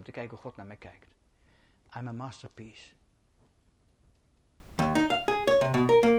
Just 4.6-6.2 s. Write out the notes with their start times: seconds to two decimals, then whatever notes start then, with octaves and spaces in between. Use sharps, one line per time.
4.79 D#2
4.95 D#4
5.10 F5
5.28 G#4
5.47 C#5
5.61 C3
5.74 B2
5.89 A#4
6.03 A#3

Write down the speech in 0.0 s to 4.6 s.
te kijken hoe God naar mij kijkt. I'm a masterpiece.